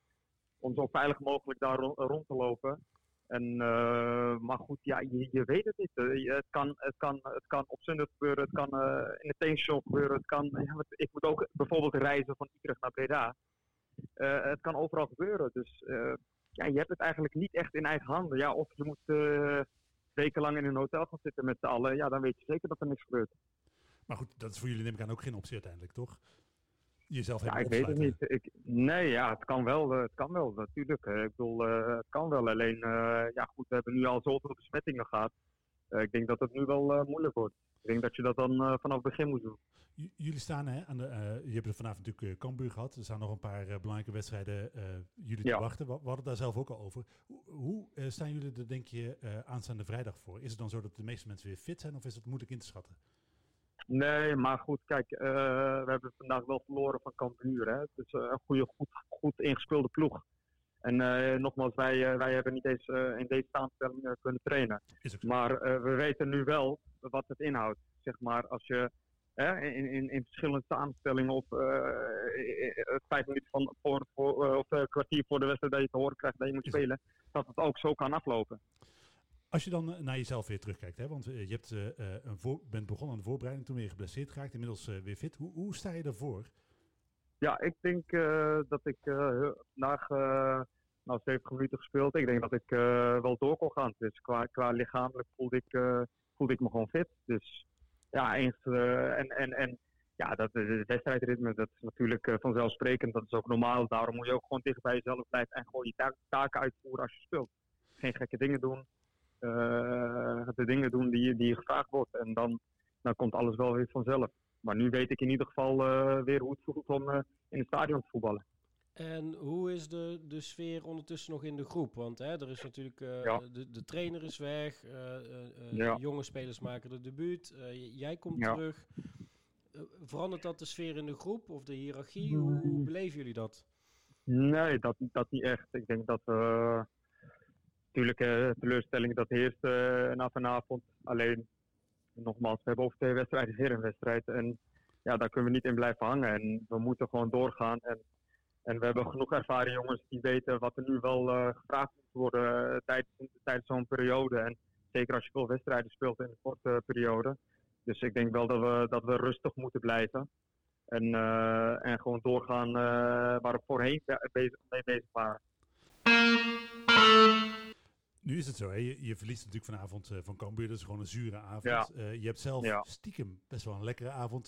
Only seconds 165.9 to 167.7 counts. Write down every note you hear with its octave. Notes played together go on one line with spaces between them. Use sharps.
A#3
A#3
A3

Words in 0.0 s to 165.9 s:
om zo veilig mogelijk daar ro- rond te lopen. En, eh, maar goed, ja, je, je weet het niet. Eh, Het kan, het kan, het kan op zondag gebeuren, het kan eh, in de tankshow gebeuren. Het kan, ja, ik moet ook bijvoorbeeld reizen van Utrecht naar Breda. Het kan overal gebeuren. Dus ja, je hebt het eigenlijk niet echt in eigen handen. Ja, of je moet wekenlang in een hotel gaan zitten met z'n allen, ja, dan weet je zeker dat er niks gebeurt. Maar goed, dat is voor jullie neem ik aan ook geen optie uiteindelijk, toch? Jezelf Ja, ik weet het niet. Ik, nee, ja, het kan wel. eh, Het kan wel, natuurlijk. Ik bedoel, eh, het kan wel. Alleen, eh, ja, goed, we hebben nu al zoveel besmettingen gehad. Eh, ik denk dat het nu wel moeilijk wordt. Ik denk dat je dat dan vanaf het begin moet doen. J- Jullie staan, hè, aan de, je hebt er vanavond natuurlijk Cambuur gehad. Er staan nog een paar belangrijke wedstrijden jullie te wachten. We, we hadden het daar zelf ook al over. Hoe, hoe staan jullie er, denk je, aanstaande vrijdag voor? Is het dan zo dat de meeste mensen weer fit zijn of is het moeilijk in te schatten? Nee, maar goed, kijk, eh, we hebben vandaag wel verloren van Cambuur. Hè? Het is eh, een goede, goed, goed ingespeelde ploeg. En eh, nogmaals, wij, wij hebben niet eens in deze samenstelling kunnen trainen. Maar we weten nu wel wat het inhoudt. Zeg maar, als je in, in, in verschillende samenstellingen of vijf minuten van, voor, voor, of een kwartier voor de wedstrijd dat je te horen krijgt dat je moet spelen, dat het ook zo kan aflopen. Als je dan eh, naar jezelf weer terugkijkt, hè, want eh, je hebt, eh, een bent begonnen aan de voorbereiding, toen weer geblesseerd geraakt, inmiddels weer fit. Hoe, hoe sta je ervoor? Ja, ik denk dat ik vandaag, uh, nou 70 minuten gespeeld, ik denk dat ik wel door kon gaan. Dus qua, qua lichamelijk voelde ik, ik me gewoon fit. Dus ja, eens, en, en, en ja, dat wedstrijdritme, dat is natuurlijk vanzelfsprekend. Dat is ook normaal. Daarom moet je ook gewoon dicht bij jezelf blijven en gewoon je ta- taken uitvoeren als je speelt. Geen gekke dingen doen. Eh, de dingen doen die, die je gevraagd wordt. En dan, dan komt alles wel weer vanzelf. Maar nu weet ik in ieder geval eh, weer hoe het voelt om eh, in het stadion te voetballen. En hoe is de, de sfeer ondertussen nog in de groep? Want hè, er is natuurlijk, eh, Ja. de, de trainer is weg, eh, eh, eh, Ja. jonge spelers maken de debuut, eh, jij komt Ja. terug. Verandert dat de sfeer in de groep of de hiërarchie? Hoe, hoe beleven jullie dat? Nee, dat, dat niet echt. Ik denk dat eh natuurlijk eh teleurstelling dat heerst eh, na vanavond. Alleen, nogmaals, we hebben over twee wedstrijden weer een wedstrijd. En ja, daar kunnen we niet in blijven hangen. En we moeten gewoon doorgaan. En, en we hebben genoeg ervaren jongens die weten wat er nu wel eh, gevraagd moet worden tijdens, tijdens zo'n periode. En zeker als je veel wedstrijden speelt in een korte periode. Dus ik denk wel dat we, dat we rustig moeten blijven. En, en gewoon doorgaan waar we voorheen be- bezig, mee bezig waren.